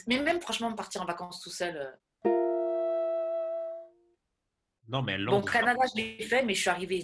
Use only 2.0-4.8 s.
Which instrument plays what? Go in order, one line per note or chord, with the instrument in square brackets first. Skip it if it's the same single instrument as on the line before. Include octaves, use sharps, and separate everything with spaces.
[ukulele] F4 A#4 [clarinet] E5